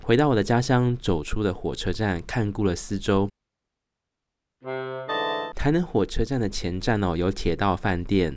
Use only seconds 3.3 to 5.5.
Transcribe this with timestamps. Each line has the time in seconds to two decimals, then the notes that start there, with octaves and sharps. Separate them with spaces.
4.63 C3
5.07 G#2 D3 E3 A3 D#5 A5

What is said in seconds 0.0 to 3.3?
回到我的家乡，走出了火车站，看顾了四周。